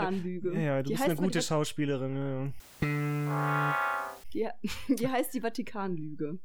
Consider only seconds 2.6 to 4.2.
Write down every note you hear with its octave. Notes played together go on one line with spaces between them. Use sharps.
D3
C3 B3 C#4